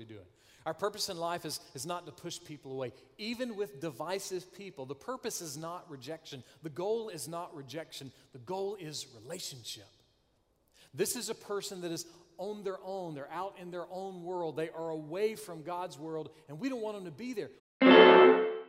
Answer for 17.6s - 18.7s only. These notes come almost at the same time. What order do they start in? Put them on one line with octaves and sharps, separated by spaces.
C4 F#3 A4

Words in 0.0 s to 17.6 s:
be doing. Our purpose in life is, is not to push people away. Even with divisive people, the purpose is not rejection. The goal is not rejection. The goal is relationship. This is a person that is on their own. They're out in their own world. They are away from God's world, and we don't want them to be there.